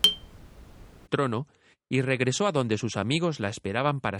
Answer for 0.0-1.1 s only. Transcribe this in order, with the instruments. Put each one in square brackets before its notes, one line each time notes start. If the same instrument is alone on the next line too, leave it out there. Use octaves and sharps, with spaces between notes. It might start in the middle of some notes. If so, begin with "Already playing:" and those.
[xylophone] G7